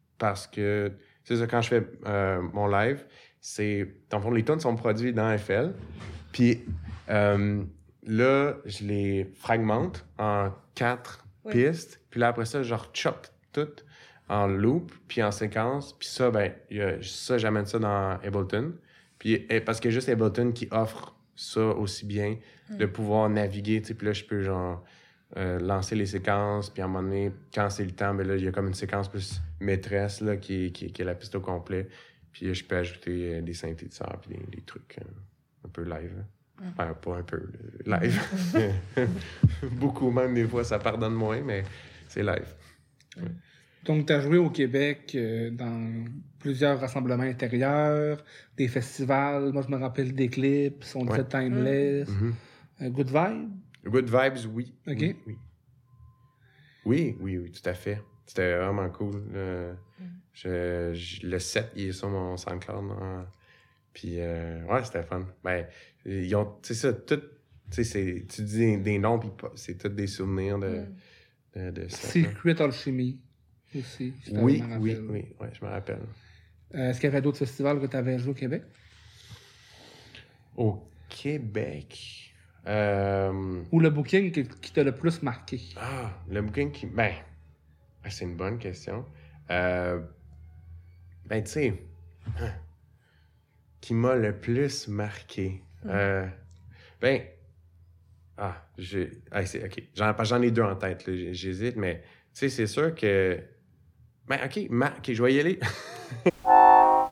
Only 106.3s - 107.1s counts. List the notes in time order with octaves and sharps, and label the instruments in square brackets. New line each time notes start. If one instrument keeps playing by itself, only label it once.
[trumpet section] C4 D#4 F#4 F#5 A5